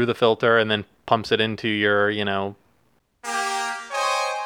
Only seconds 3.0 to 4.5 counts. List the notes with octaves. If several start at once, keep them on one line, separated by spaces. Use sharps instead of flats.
A#3 G4
C5 C#5 D#5 G5 G#5